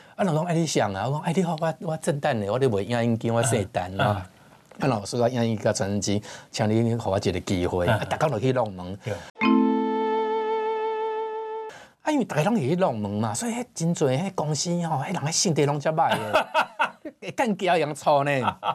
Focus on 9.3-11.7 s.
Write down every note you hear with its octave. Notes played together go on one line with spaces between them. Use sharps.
A3 C4 E4 A4